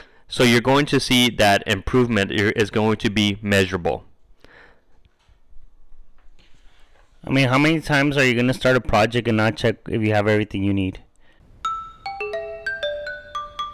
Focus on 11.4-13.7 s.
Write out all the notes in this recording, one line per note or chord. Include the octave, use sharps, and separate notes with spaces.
E6
G5
G#4
E5
G6
D5
F#6
D6
D6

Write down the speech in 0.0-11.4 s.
So you're going to see that improvement is going to be measurable. I mean, how many times are you going to start a project and not check if you have everything you need?